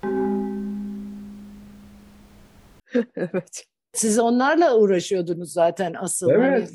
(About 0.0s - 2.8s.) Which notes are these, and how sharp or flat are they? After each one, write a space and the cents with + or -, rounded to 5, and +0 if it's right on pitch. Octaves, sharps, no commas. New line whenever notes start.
G#3 -25 C4 +0 G4 -30